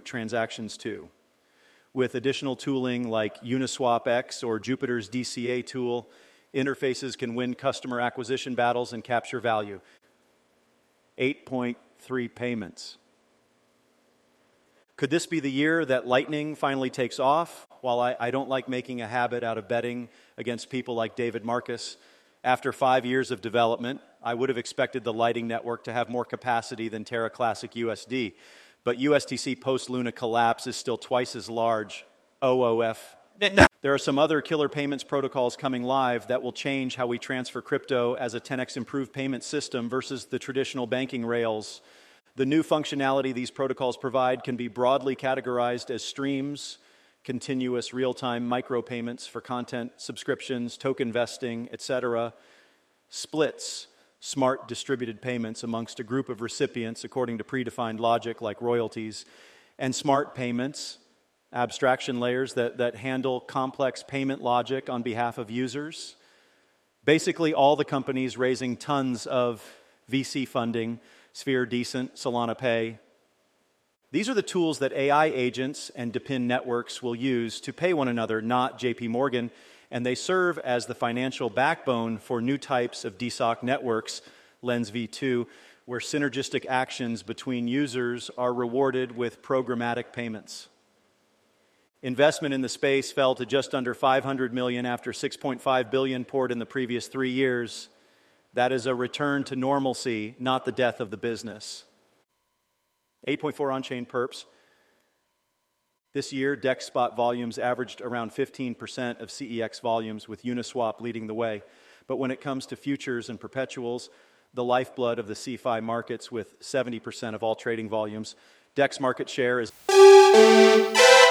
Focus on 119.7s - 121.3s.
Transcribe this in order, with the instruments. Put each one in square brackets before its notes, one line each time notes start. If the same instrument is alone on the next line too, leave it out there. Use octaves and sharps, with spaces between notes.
[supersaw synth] G4 G#5
A3 G4
B4 C5 E5 G5 A5 B5